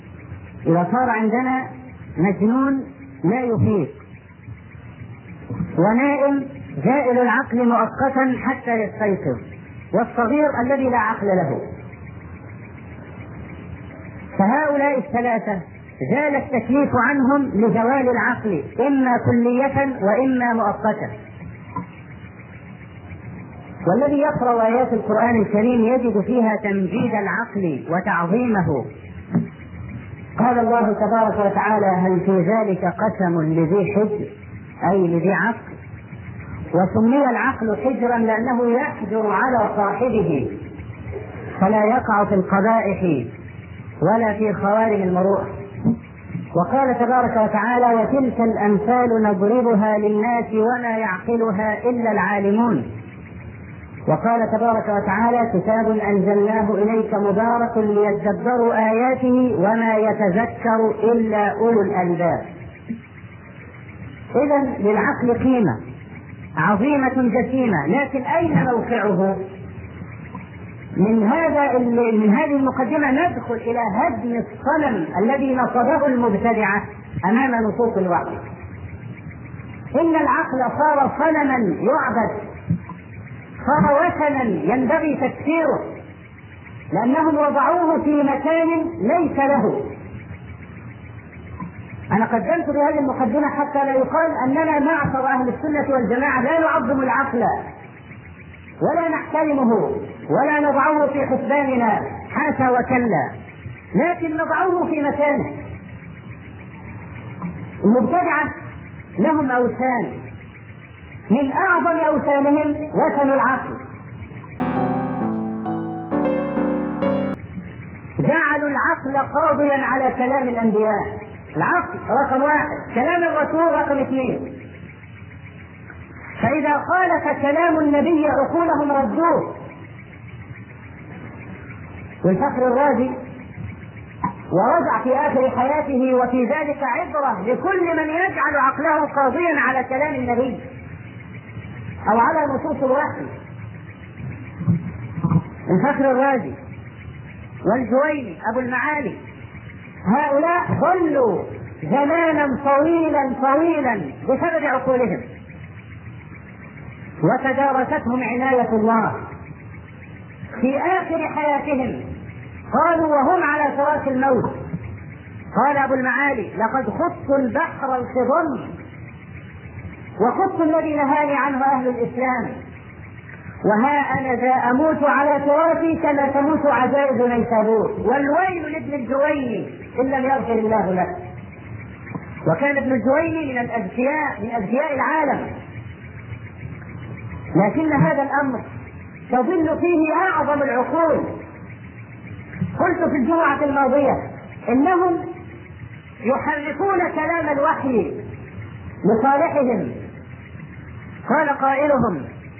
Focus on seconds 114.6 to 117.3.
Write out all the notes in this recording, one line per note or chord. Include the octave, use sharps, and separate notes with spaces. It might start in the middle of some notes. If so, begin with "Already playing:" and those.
Already playing: E2 B2 G3 C4 F#5
E2 B2 G3 C4 G5
A2 E3 A3
A2 E3 A3 F#5
D2 D3 F#3 B3 D4 C#5
C5
C#5
D2 D3 F#3 B3 D4
G2 D3 G3 C4 C#5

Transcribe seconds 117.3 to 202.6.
جعلوا العقل قاضيا على كلام الأنبياء. العقل رقم واحد كلام الرسول رقم اثنين. فإذا خالف كلام النبي عقولهم ردوه. والفخر الرازي ورجع في آخر حياته وفي ذلك عبرة لكل من يجعل عقله قاضيا على كلام النبي أو على نصوص الوحي. الفخر الرازي والجويني أبو المعالي هؤلاء ظلوا زمانا طويلا طويلا بسبب عقولهم. وتدارستهم عناية الله. في آخر حياتهم قالوا وهم على فراش الموت. قال أبو المعالي لقد خضت البحر الخضم وخضت الذي نهاني عنه أهل الإسلام. وها أنا ذا أموت على تراثي كما تموت عجائز نيسابور. والويل لابن الجويني إن لم يغفر الله له. وكان ابن الجويني من الأذكياء من أذكياء العالم. لكن هذا الأمر تظل فيه أعظم العقول. قلت في الجمعة الماضية إنهم يحرفون كلام الوحي لصالحهم. قال قائلهم